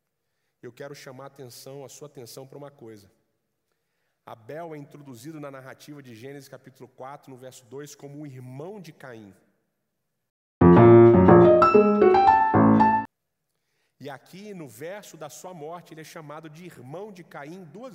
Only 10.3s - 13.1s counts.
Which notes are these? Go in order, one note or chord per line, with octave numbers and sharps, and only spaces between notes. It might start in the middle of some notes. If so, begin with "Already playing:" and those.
F2
A#2
F#2
A#1
D#5
E6
G#3
F#4
G5
A5
A1
A5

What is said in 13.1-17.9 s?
E aqui no verso da sua morte, ele é chamado de irmão de Caim duas